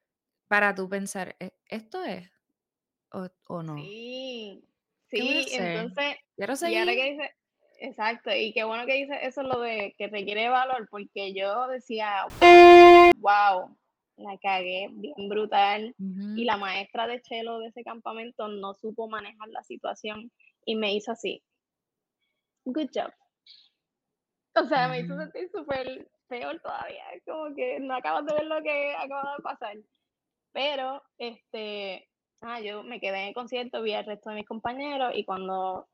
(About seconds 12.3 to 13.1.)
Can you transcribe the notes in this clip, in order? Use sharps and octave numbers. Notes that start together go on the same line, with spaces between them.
F4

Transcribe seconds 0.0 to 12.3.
para tú pensar, ¿e-, ¿esto es o, no? Sí, sí, entonces, Quiero seguir. exacto, y qué bueno que dice eso lo de que requiere valor, porque yo decía,